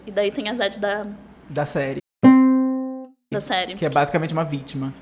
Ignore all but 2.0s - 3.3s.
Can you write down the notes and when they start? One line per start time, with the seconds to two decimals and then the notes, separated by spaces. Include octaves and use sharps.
2.24 C4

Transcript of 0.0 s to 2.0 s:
E daí tem a Zed da. Da série.